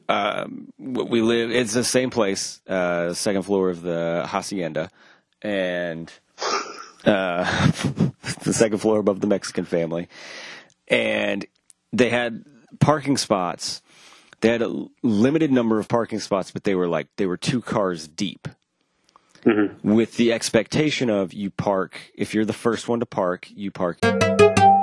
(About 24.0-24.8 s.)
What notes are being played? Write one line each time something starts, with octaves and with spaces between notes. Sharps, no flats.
A#3
E4
G#4
G4